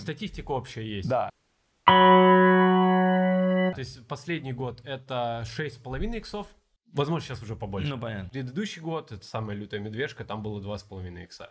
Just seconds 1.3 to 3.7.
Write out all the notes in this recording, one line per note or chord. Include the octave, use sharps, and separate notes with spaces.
F#3 B5